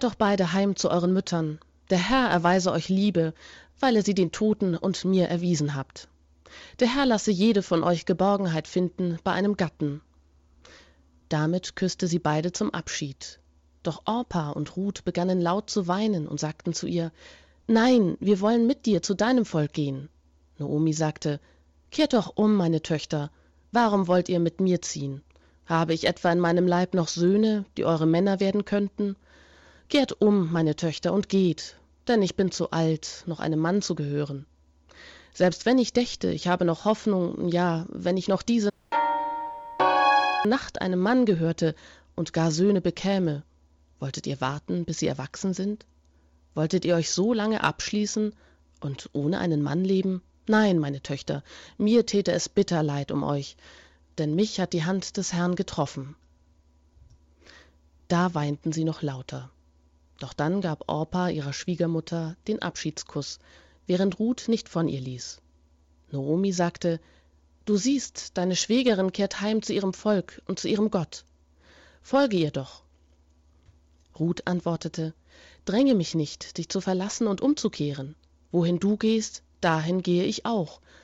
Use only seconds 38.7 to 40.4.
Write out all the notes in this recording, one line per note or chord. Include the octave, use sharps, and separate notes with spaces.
D#3 D4 A#4
D4 D#4 F#4 C#5 G#5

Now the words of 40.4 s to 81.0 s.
Nacht einem Mann gehörte und gar Söhne bekäme, wolltet ihr warten, bis sie erwachsen sind? Wolltet ihr euch so lange abschließen und ohne einen Mann leben? Nein, meine Töchter, mir täte es bitter leid um euch. denn mich hat die Hand des Herrn getroffen. Da weinten sie noch lauter. Doch dann gab Orpa ihrer Schwiegermutter den Abschiedskuss, während Ruth nicht von ihr ließ. Noomi sagte, Du siehst, deine Schwägerin kehrt heim zu ihrem Volk und zu ihrem Gott. Folge ihr doch. Ruth antwortete, Dränge mich nicht, dich zu verlassen und umzukehren. Wohin du gehst, dahin gehe ich auch,